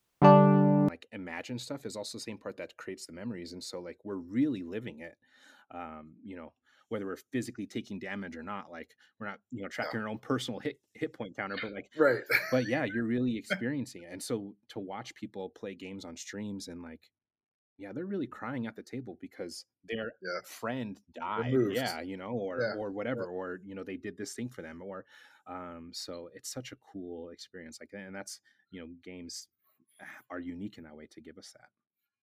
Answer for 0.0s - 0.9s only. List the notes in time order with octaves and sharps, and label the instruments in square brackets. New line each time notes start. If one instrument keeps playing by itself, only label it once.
[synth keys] D3 G3 D4